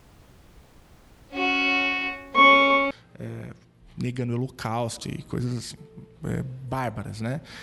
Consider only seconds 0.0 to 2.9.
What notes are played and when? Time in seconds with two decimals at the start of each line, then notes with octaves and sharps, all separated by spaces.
1.33 C#4 F#4
2.35 C#4 C#6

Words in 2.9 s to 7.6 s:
É, negando o holocausto e coisas assim, é, bárbaras, né?